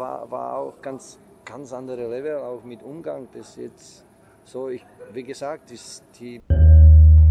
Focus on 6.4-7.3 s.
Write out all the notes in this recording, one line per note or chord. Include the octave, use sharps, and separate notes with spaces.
D#2